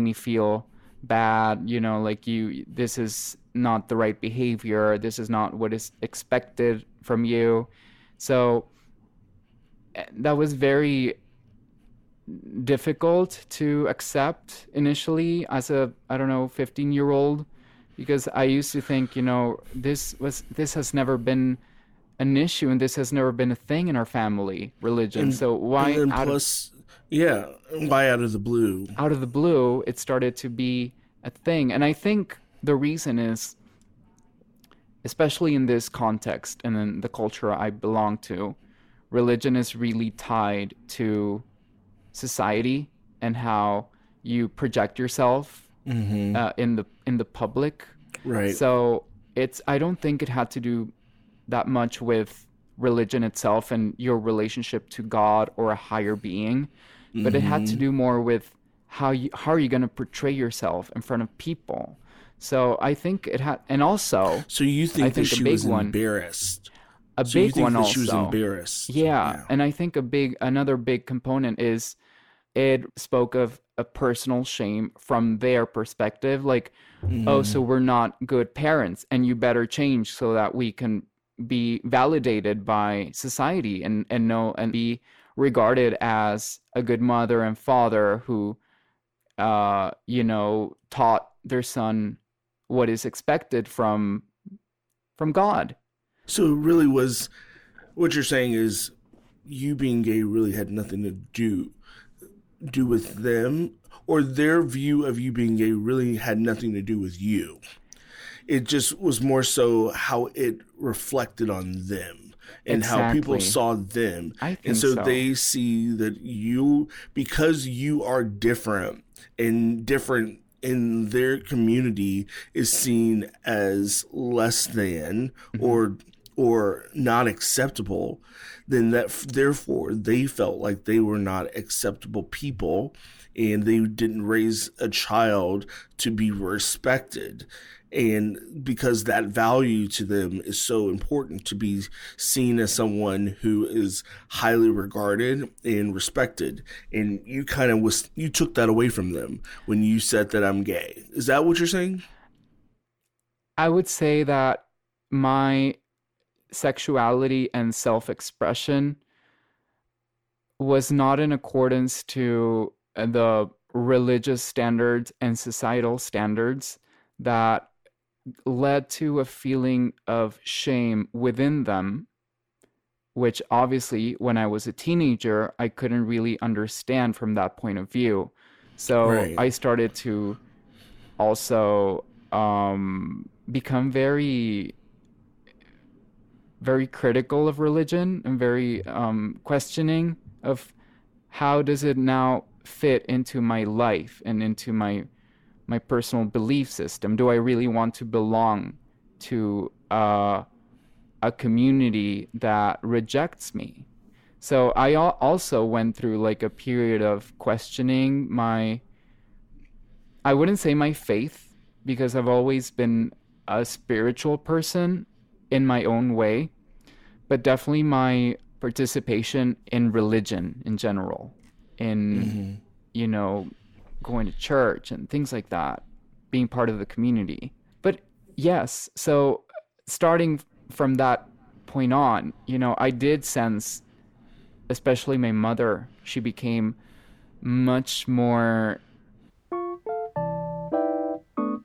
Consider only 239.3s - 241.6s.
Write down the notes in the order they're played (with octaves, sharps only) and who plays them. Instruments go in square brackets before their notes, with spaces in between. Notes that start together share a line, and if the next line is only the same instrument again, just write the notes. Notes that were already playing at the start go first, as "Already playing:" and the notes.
[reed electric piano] F4 C#6
A4 F5
C2 E3 D5 A5
D#4 E4 B4 D5 E5 G5
A3 B3 D4 C#6 D#6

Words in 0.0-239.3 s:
me feel bad you know like you this is not the right behavior this is not what is expected from you so eh, that was very difficult to accept initially as a I don't know 15 year old because I used to think you know this was this has never been an issue and this has never been a thing in our family religion. And, so why and plus of, yeah why out of the blue? Out of the blue it started to be a thing. And I think the reason is especially in this context and in the culture I belong to religion is really tied to society and how you project yourself mm-hmm. uh, in the in the public. Right. So it's I don't think it had to do that much with religion itself and your relationship to God or a higher being, mm-hmm. but it had to mm-hmm. do more with how you how are you going to portray yourself in front of people. So I think it had, and also. So you think I think that she was one, embarrassed? A so big one also. She was embarrassed. Yeah, yeah, and I think a big another big component is it spoke of a personal shame from their perspective like mm. oh so we're not good parents and you better change so that we can be validated by society and and know and be regarded as a good mother and father who uh you know taught their son what is expected from from God so it really was what you're saying is you being gay really had nothing to do do with them or their view of you being gay really had nothing to do with you. It just was more so how it reflected on them and exactly. how people saw them. and so, so they see that you, because you are different and different in their community is seen as less than mm-hmm. or or not acceptable, then that therefore they felt like they were not acceptable people and they didn't raise a child to be respected. And because that value to them is so important to be seen as someone who is highly regarded and respected. And you kind of was, you took that away from them when you said that I'm gay. Is that what you're saying? I would say that my sexuality and self expression was not in accordance to the religious standards and societal standards that led to a feeling of shame within them, which obviously, when I was a teenager, I couldn't really understand from that point of view. So right. I started to also um, become very very critical of religion and very um, questioning of how does it now fit into my life and into my my personal belief system? Do i really want to belong to uh, a community that rejects me? So i al- also went through like a period of questioning my i wouldn't say my faith because I've always been a spiritual person in my own way, but definitely my participation in religion in general, in, you know, going to church and things like that, being part of the community. But yes, so starting from that point on, you know, I did sense, especially my mother, she became much more